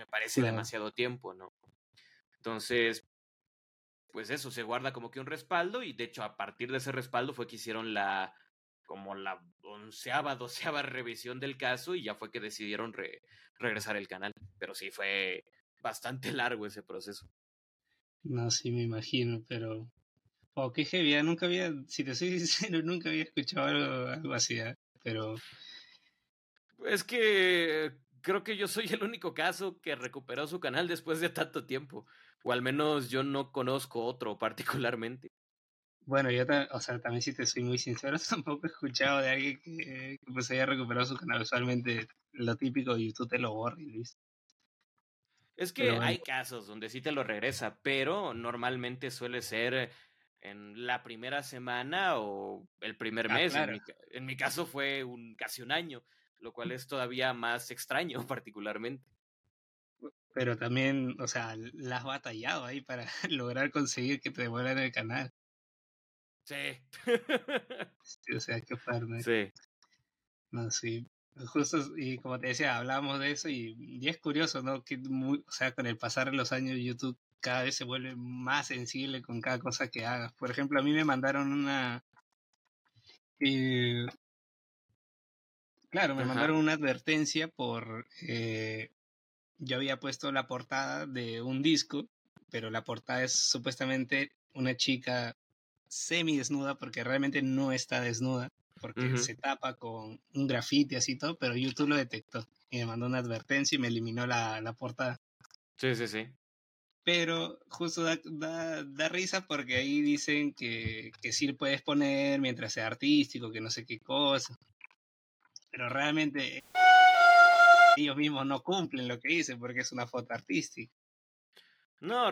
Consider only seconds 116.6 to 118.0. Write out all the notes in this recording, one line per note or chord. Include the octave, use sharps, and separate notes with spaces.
F#5
F5
F5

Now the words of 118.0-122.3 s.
ellos mismos no cumplen lo que dicen porque es una foto artística. No,